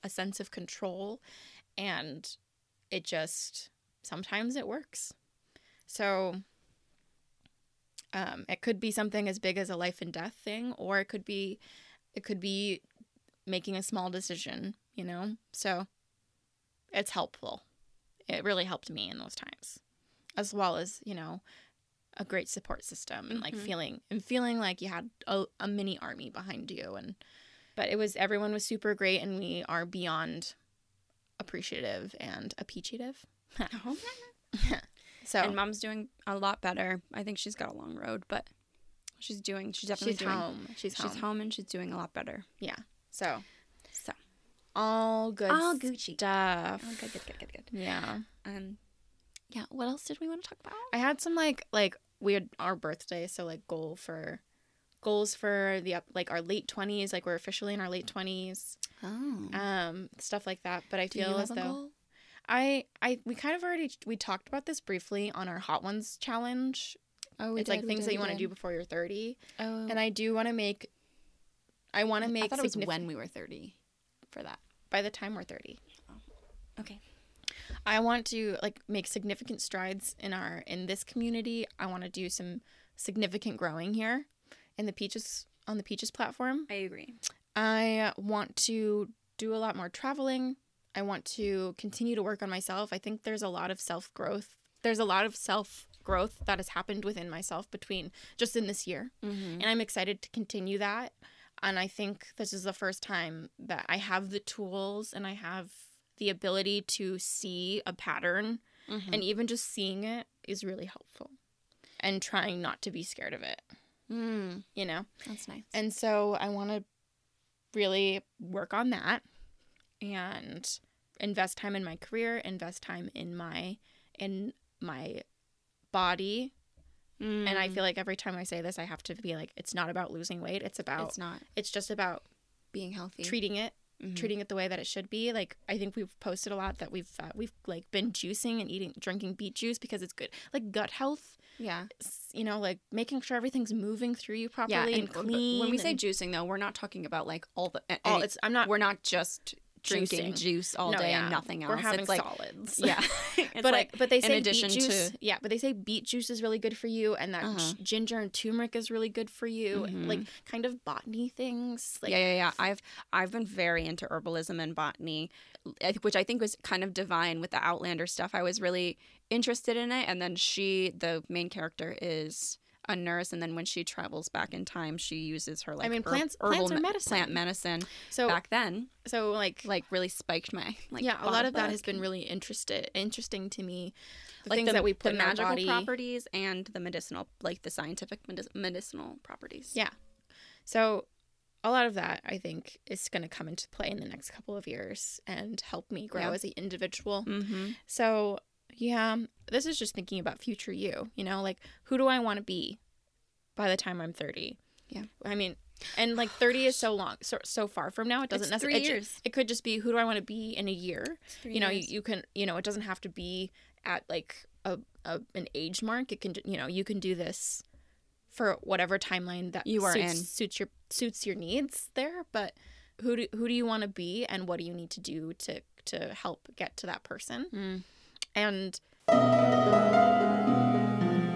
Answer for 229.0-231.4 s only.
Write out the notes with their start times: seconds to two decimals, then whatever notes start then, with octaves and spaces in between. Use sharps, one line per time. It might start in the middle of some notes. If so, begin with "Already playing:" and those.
229.08 E5
229.12 B2 D#5
229.32 E5
229.39 B3
229.52 D#5
229.66 G#3
229.73 E5
229.93 B3 F5
230.20 G#3
230.47 B2
230.74 G#3
231.01 F3